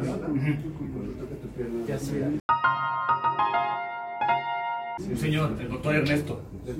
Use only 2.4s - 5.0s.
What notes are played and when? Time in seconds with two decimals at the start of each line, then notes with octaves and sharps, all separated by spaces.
2.49 A#5 D#6
2.64 C6 F6
3.09 A#5 D#6
3.24 A#5 D#6
3.39 G#5 C6
3.54 F5 A#5
4.21 G#5
4.28 F5 A#5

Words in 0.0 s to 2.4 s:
izquierda. Cuando toca tu pierna. ¿Qué hacía?